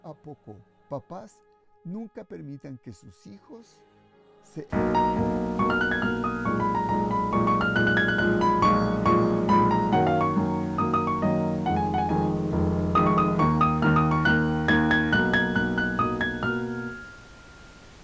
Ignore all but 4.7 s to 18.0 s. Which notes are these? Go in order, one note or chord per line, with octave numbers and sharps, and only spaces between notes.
B1 B2 A#3
A#5
B1 B2 A#3
B1 B2 A#3 C#6
F6
F#6
G#6
B1 B2 A#3 F6
D#6
B1 A#2 G#3 C#6
B5
A#5
B1 A#2 G#3 A#5
B5
B1 A#2 G#3 C#6
C#6
F6
B1 A#2 G#3 F#6
F#6
G#6
F#6
B1 A#2 F3 G#3 F#6
B5
B1 A#2 F3 G#3 C#6
B1 A#2 F3 G#3 C#6
B1 A#2 F3 G#3 B5
A#5
F#2 D#3 F#3 A#3 F#5
F5
C#6
F#2 D#3 F#3 A#3
F#2 D#3 F#3 A#3 D#6
D#6
C#6
F#2 D#3 F#3 A#3 D#5
F1 F2 D#3 G#3 F#5
G#5
F#5
G#5
F1 F2 D#3 G#3 G#5
F1 F2 D#3 G#3
F1 F2 D#3 G#3 D#6
C#6
D#6
D#2 D#3 A#3 C#6
D#6
D#2 D#3 A#3 F6
D#6
C#6
D#2 D#3 A#3 F#6
D#2 D#3 A#3 G#6
G#6
B1 B2 A#3 F#6
G#6
B1 B2 A#3 F#6
F#6
B1 B2 A#3 D#6
G#6
B2 A#3 F6